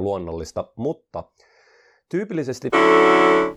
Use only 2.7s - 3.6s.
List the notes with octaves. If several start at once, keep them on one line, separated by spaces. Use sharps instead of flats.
D3 F#3 C#4 E4 F#4 A4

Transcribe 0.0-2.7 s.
luonnollista, mutta tyypillisesti